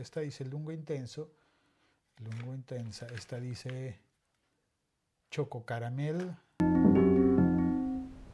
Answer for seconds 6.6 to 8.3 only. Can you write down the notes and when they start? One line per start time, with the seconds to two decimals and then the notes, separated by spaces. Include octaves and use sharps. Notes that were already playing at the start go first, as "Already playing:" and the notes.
Already playing: F2 D#4
6.75 C4
6.85 G2
6.95 F#2 G4
7.16 C4
7.38 F2 D#4
7.58 C4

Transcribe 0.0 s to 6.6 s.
Esta dice lungo intenso, lungo intensa, esta dice choco caramel.